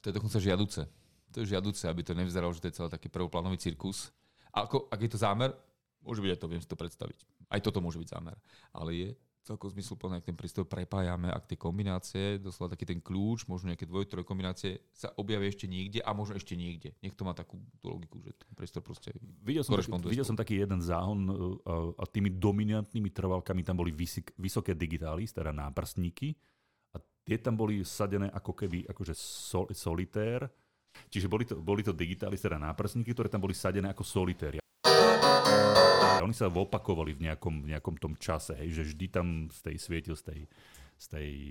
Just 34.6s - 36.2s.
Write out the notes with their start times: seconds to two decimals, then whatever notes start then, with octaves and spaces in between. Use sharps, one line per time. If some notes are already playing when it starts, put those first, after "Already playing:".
34.85 D#3 B3 D#4 E4 G4 A#4
34.97 D#3 F#3 A3
35.22 C#3 B3 E4
35.45 G#2 C#3 C#5 C6
35.75 B1 F#2 C#3 E5 A5
36.01 G2 B2 E3